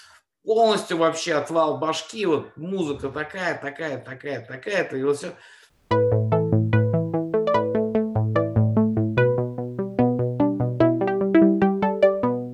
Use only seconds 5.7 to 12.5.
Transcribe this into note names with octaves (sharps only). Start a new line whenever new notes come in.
A2 B4
A2
E3 A4
A2
A2 B4
E3
E3
A3
D5
A2 B4
A3
A3
A2
E3 D5
A2
A3
A2
B2 B4
B2
B2
G3
B2 B3
B2
G3 D4
B2
B2 E4
G3
G4
G3
E4
G3
G3 G4
G3 A4
G3 D5
B2 B3